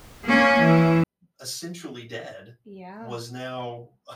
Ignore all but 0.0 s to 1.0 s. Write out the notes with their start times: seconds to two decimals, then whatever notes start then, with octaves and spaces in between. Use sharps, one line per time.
0.24 A#3 C#4
0.58 E3